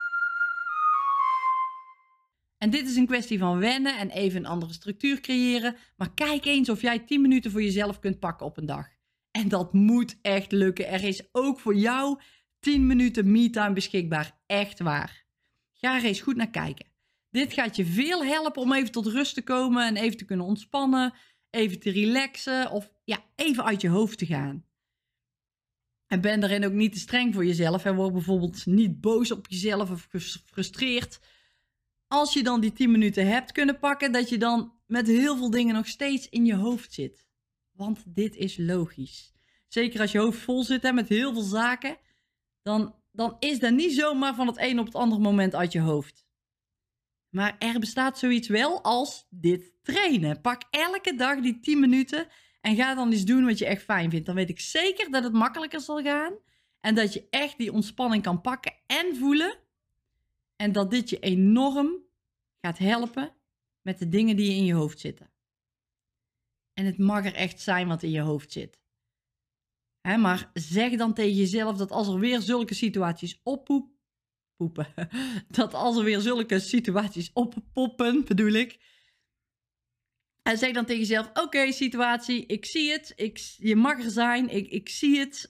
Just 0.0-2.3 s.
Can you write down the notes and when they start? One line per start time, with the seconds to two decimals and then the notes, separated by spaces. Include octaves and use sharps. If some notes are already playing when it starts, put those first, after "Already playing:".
Already playing: F6
0.69 D#6
0.94 C#6
1.19 C6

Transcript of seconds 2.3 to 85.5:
En dit is een kwestie van wennen en even een andere structuur creëren. Maar kijk eens of jij 10 minuten voor jezelf kunt pakken op een dag. En dat moet echt lukken. Er is ook voor jou 10 minuten me-time beschikbaar. Echt waar. Ga er eens goed naar kijken. Dit gaat je veel helpen om even tot rust te komen en even te kunnen ontspannen, even te relaxen of ja, even uit je hoofd te gaan. En ben daarin ook niet te streng voor jezelf en word bijvoorbeeld niet boos op jezelf of gefrustreerd. Als je dan die 10 minuten hebt kunnen pakken, dat je dan met heel veel dingen nog steeds in je hoofd zit. Want dit is logisch. Zeker als je hoofd vol zit hè, met heel veel zaken, dan, dan is dat niet zomaar van het een op het andere moment uit je hoofd. Maar er bestaat zoiets wel als dit trainen. Pak elke dag die 10 minuten en ga dan eens doen wat je echt fijn vindt. Dan weet ik zeker dat het makkelijker zal gaan. En dat je echt die ontspanning kan pakken en voelen. En dat dit je enorm gaat helpen met de dingen die in je hoofd zitten. En het mag er echt zijn wat in je hoofd zit. maar zeg dan tegen jezelf dat als er weer zulke situaties oppoep, poepen, dat als er weer zulke situaties oppoppen, bedoel ik. En zeg dan tegen jezelf: Oké, situatie, ik zie het. Ik, je mag er zijn. Ik, ik zie het.